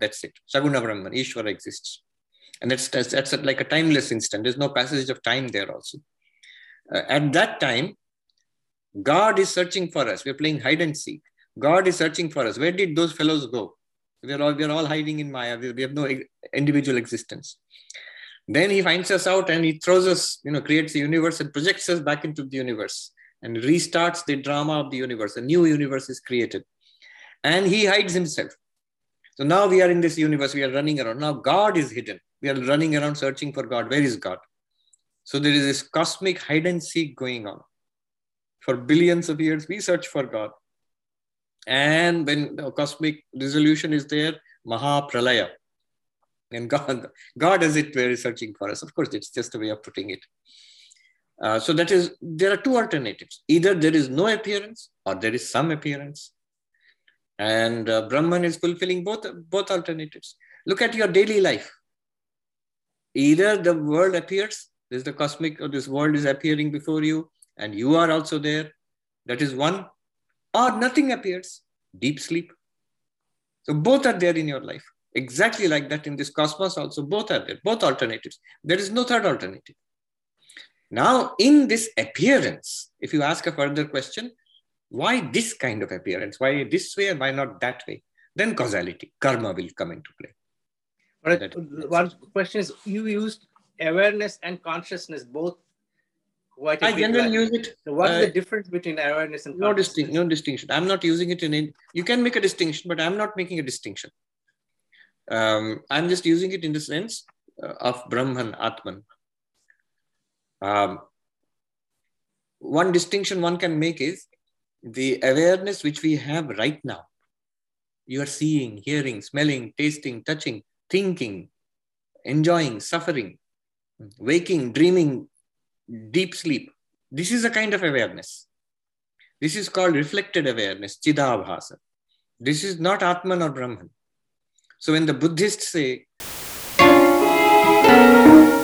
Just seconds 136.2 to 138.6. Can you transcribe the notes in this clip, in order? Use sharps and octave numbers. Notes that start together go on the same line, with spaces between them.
C#4 D4 F4 C#5 C7
E4 G#4
B3 C#4 A4 A#4
D#4